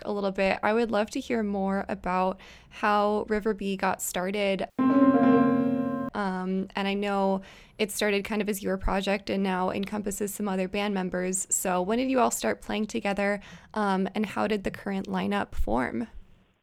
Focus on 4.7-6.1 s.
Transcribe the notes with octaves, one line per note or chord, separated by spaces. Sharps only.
C4
C#4
C4
A#3
C4
A#3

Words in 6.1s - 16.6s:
Um, and I know it started kind of as your project and now encompasses some other band members. So, when did you all start playing together um, and how did the current lineup form?